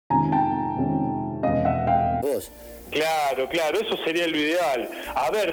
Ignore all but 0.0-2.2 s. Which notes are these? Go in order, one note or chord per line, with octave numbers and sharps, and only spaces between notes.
F2 C3 D#3 G#3 C#4 G#5 A#5
G5 A5
F2 C3 D#3 G#3 C#4
E2 B2 G#3 C#4 D#5 F5
E5 F#5
F5 G5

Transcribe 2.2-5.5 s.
vos. Claro, claro, eso sería lo ideal. A ver,